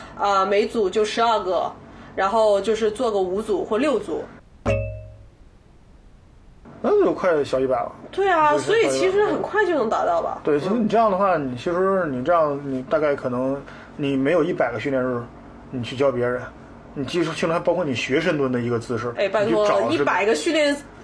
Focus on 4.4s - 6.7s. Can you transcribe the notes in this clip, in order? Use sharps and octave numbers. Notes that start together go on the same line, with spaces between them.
A#1 G#2 C#5 D#5 E7